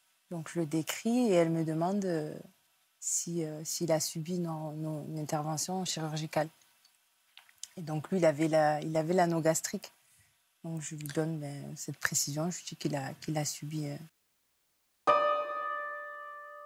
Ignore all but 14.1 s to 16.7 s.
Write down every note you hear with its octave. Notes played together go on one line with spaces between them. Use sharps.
D5 D#6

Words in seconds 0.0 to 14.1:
Donc je le décris et elle me demande euh, si, s'il a subi une, intervention chirurgicale. Et donc lui, il avait, la, gastrique. Donc je lui donne ben, cette précision, je lui dis qu'il a, a subi, euh,